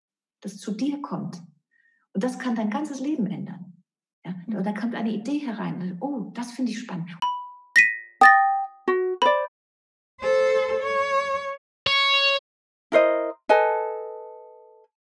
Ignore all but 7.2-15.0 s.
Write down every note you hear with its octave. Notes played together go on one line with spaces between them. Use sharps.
B5
A#6 B6 D#7
G5 D#6 A6 A#6
F#4
C5 D5 B5
A4 C5
C#5
C#5
E4 A#4 C5 D#5
A4 B4 D#5 G#5